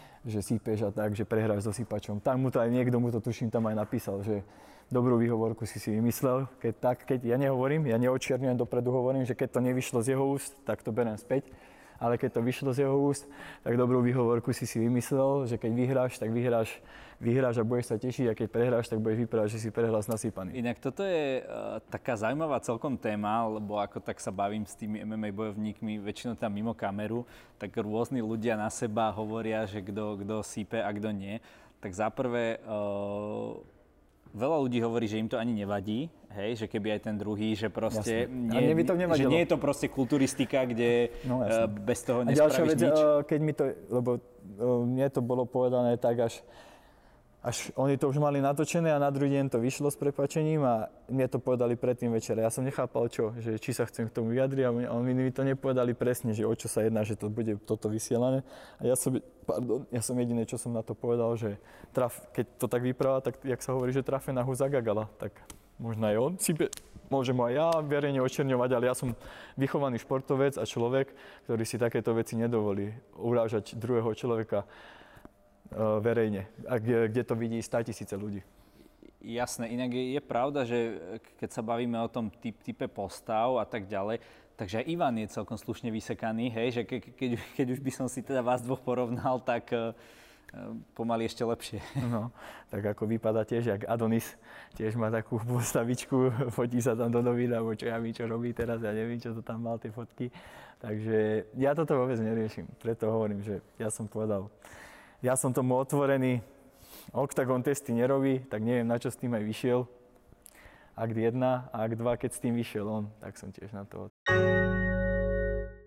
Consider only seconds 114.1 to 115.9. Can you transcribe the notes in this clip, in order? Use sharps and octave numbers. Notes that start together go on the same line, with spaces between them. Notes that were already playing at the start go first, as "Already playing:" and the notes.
G#1 F#3 G#4 C#5 F#6 A#6